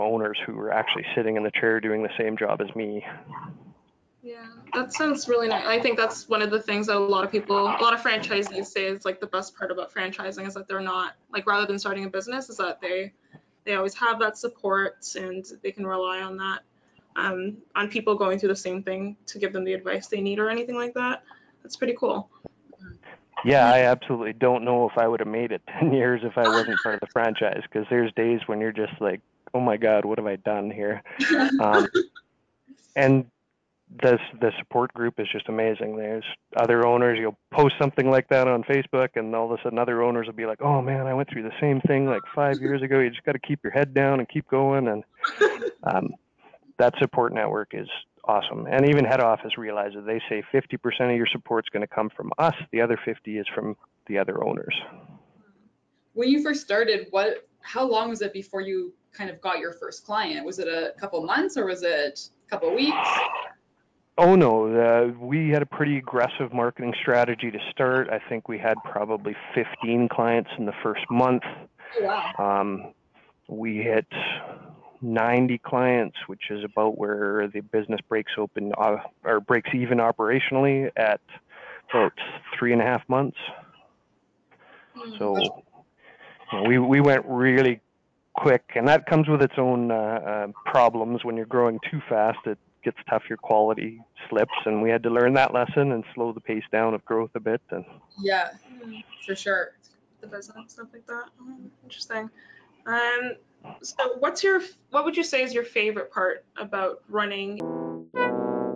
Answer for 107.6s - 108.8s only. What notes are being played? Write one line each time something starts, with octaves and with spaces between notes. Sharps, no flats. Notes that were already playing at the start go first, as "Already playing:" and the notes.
Already playing: E2 C3 E3
C2 B2 B4